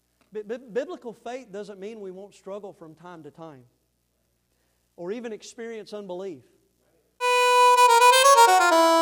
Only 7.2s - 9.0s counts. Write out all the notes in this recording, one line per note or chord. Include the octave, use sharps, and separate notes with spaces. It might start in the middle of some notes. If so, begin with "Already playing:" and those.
Already playing: B4
B4
A#4
B4
C5
C#5
A#4
F#4
F4
E4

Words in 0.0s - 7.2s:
B- b- biblical faith doesn't mean we won't struggle from time to time or even experience unbelief.